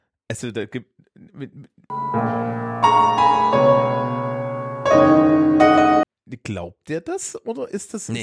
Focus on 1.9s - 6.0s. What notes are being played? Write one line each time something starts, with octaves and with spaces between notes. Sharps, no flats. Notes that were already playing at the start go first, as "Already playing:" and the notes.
Already playing: C#2 B5
A#1 A#2
A#5 C#6
G#5 B5
C#2 B2 C#5
C#5
F#1 E2 D#3 D#5
D#5 F#5
D#5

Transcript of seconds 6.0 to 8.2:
glaubt der das oder ist das, Nee.